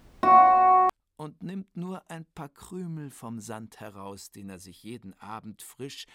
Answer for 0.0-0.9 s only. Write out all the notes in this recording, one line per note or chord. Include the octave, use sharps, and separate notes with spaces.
F#4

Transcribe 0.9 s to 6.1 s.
und nimmt nur ein paar Krümel vom Sand heraus, den er sich jeden Abend frisch